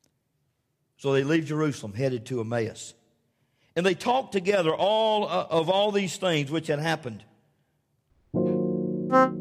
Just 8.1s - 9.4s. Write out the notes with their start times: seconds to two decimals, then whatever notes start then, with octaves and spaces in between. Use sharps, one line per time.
8.33 D#3 F#3 A#3 F4 C5
9.12 C4